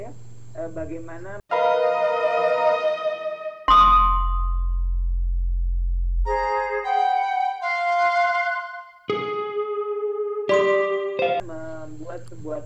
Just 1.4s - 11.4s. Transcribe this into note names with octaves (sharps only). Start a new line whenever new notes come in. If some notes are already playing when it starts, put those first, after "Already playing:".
A#4 B4 D#5 F5
F1 C6 D#6
G#4 C5 A#5
F#5 G5 B5
F5 C6 F#6
G#4
G4 D5 C6 D#6
C5 F5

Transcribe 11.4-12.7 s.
membuat sebuah